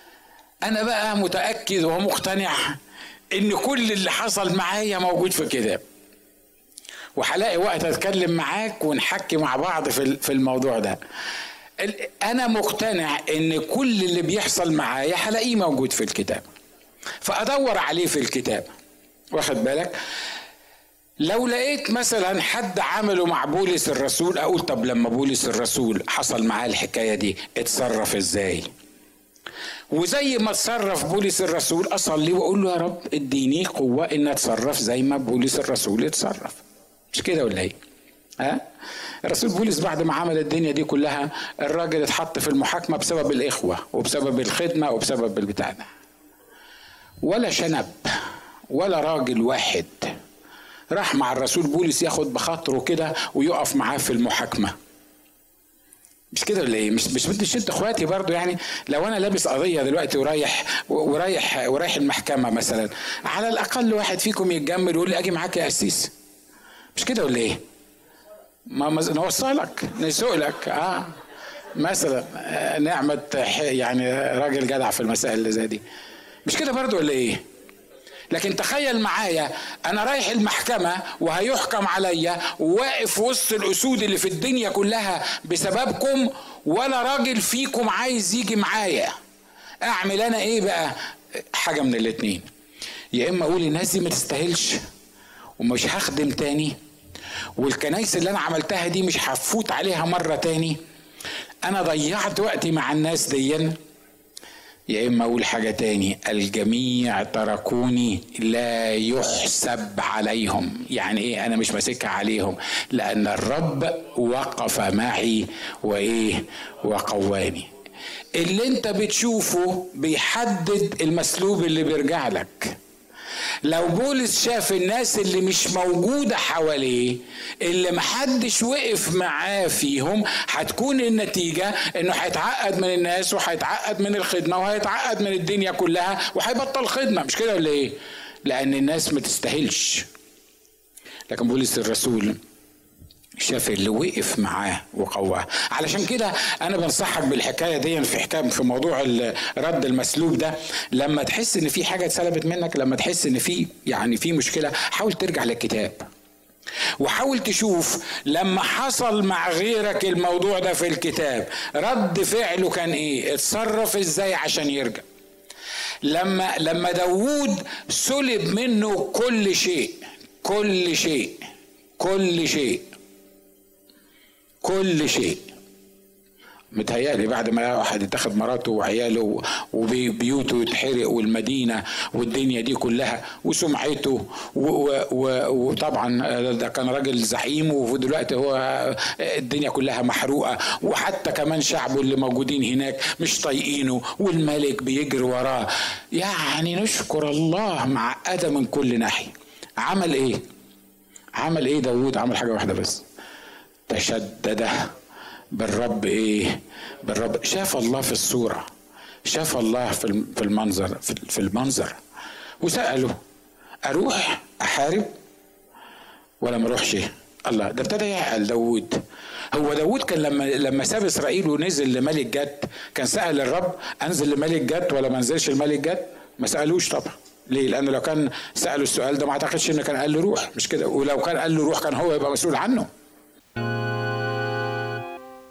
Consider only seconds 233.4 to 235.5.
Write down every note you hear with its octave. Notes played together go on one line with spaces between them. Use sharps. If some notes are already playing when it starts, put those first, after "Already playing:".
A#2 G#3 C4 F4 G4 G#5 F#6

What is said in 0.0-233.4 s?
أنا بقى متأكد ومقتنع إن كل اللي حصل معايا موجود في الكتاب. وهلاقي وقت أتكلم معاك ونحكي مع بعض في الموضوع ده. أنا مقتنع إن كل اللي بيحصل معايا هلاقيه موجود في الكتاب. فأدور عليه في الكتاب. واخد بالك؟ لو لقيت مثلا حد عمله مع بولس الرسول أقول طب لما بولس الرسول حصل معاه الحكاية دي اتصرف إزاي؟ وزي ما اتصرف بولس الرسول أصلي وأقول له يا رب إديني قوة إن أتصرف زي ما بولس الرسول اتصرف. مش كده ولا إيه؟ ها؟ الرسول بولس بعد ما عمل الدنيا دي كلها الراجل اتحط في المحاكمة بسبب الإخوة وبسبب الخدمة وبسبب البتاع ده. ولا شنب ولا راجل واحد راح مع الرسول بولس ياخد بخاطره كده ويقف معاه في المحاكمة. مش كده ولا إيه؟ مش مش مش انت إخواتي برضو يعني لو أنا لابس قضية دلوقتي ورايح ورايح ورايح المحكمة مثلا على الأقل واحد فيكم يتجمل ويقول لي أجي معاك يا قسيس مش كده ولا إيه؟ ما نوصلك نسوق لك آه مثلا نعمة يعني راجل جدع في المسائل اللي زي دي مش كده برضو ولا إيه؟ لكن تخيل معايا أنا رايح المحكمة وهيحكم عليا وواقف وسط الأسود اللي في الدنيا كلها بسببكم ولا راجل فيكم عايز يجي معايا. أعمل أنا إيه بقى؟ حاجة من الاتنين. يا إما أقول الناس دي ما تستاهلش ومش هخدم تاني والكنايس اللي أنا عملتها دي مش هفوت عليها مرة تاني. أنا ضيعت وقتي مع الناس دي يا إما أقول حاجة تاني. الجميع تركوني لا يحسب عليهم. يعني إيه؟ أنا مش ماسكها عليهم. لأن الرب وقف معي وإيه؟ وقواني. اللي أنت بتشوفه بيحدد المسلوب اللي بيرجع لك. لو بولس شاف الناس اللي مش موجودة حواليه اللي محدش وقف معاه فيهم هتكون النتيجة إنه هيتعقد من الناس وهيتعقد من الخدمة وهيتعقد من الدنيا كلها وهيبطل خدمة مش كده ولا إيه؟ لأن الناس ما تستاهلش لكن بولس الرسول شاف اللي وقف معاه وقواه. علشان كده أنا بنصحك بالحكاية دي في حكاية في موضوع رد المسلوب ده. لما تحس إن في حاجة اتسلبت منك لما تحس إن في يعني في مشكلة حاول ترجع للكتاب. وحاول تشوف لما حصل مع غيرك الموضوع ده في الكتاب رد فعله كان إيه؟ اتصرف إزاي عشان يرجع؟ لما لما داوود سلب منه كل شيء كل شيء كل شيء كل شيء متهيألي بعد ما واحد اتخذ مراته وعياله وبيوته يتحرق والمدينة والدنيا دي كلها وسمعته وطبعا ده كان راجل زعيم ودلوقتي هو الدنيا كلها محروقة وحتى كمان شعبه اللي موجودين هناك مش طايقينه والملك بيجري وراه يعني نشكر الله معقدة من كل ناحية عمل إيه؟ عمل إيه داوود؟ عمل حاجة واحدة بس تشدد بالرب إيه؟ بالرب. شاف الله في الصورة. شاف الله في المنظر في المنظر. وسأله أروح أحارب؟ ولا ما أروحش الله ده ابتدى يعقل داوود. هو داوود كان لما لما ساب إسرائيل ونزل لملك جد كان سأل الرب أنزل لملك جد ولا ما انزلش لملك جد؟ ما سألوش طبعا. ليه؟ لأن لو كان سأله السؤال ده ما أعتقدش إنه كان قال له روح. مش كده؟ ولو كان قال له روح كان هو يبقى مسؤول عنه.